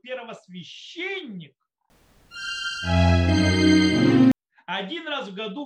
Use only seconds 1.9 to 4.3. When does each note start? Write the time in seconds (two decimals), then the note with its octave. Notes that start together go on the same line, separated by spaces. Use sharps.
2.29 F6 G6
2.81 F2 E5 G#5
3.24 F#2 D#4 G6 C7
3.89 A#2 C#3 C4